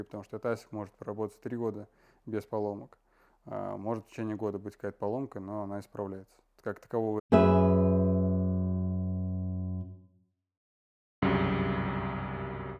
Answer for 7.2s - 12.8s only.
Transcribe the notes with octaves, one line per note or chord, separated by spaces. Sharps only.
F#2 G#4 B4 E5
G1 C2 F#2 C#3 F#3 G3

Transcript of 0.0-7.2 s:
потому что ASIC может проработать три года без поломок. А, может в течение года быть какая-то поломка, но она исправляется. Как такового